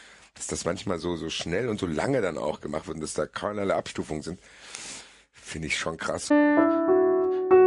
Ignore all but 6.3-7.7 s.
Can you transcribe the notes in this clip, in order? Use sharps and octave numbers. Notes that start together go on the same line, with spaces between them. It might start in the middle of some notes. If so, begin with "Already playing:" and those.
Already playing: D4
E4
F#4
F#4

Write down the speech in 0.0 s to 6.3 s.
dass das manchmal so, so schnell und so lange dann auch gemacht wird und dass da keinerlei Abstufungen sind, finde ich schon krass.